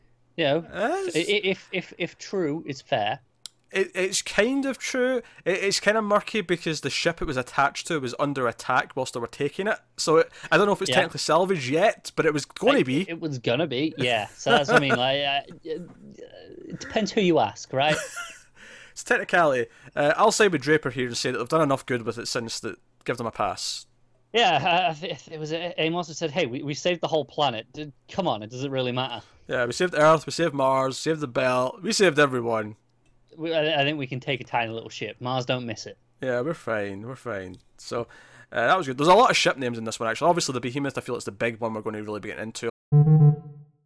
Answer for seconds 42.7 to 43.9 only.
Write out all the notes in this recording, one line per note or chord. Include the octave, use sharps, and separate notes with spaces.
D3
D#3
D3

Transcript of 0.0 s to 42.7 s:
you know, Uh, i- i- if if if true is fair, it, it's kind of true. It, it's kind of murky because the ship it was attached to was under attack whilst they were taking it. So it, I don't know if it's Yeah. technically salvage yet, but it was going to be. It, was gonna be, yeah. So that's what I mean. Like, uh, it depends who you ask, right? It's technicality. Uh, I'll side with Draper here and say that they've done enough good with it since that give them a pass. Yeah, uh, it was uh, Amos who said, "Hey, we, we saved the whole planet. D- Come on, it doesn't really matter. Yeah, we saved Earth, we saved Mars, saved the belt, we saved everyone. We, I, think we can take a tiny little ship. Mars don't miss it. Yeah, we're fine. We're fine. So uh, that was good. There's a lot of ship names in this one actually. Obviously, the Behemoth. I feel it's the big one we're going to really be getting into.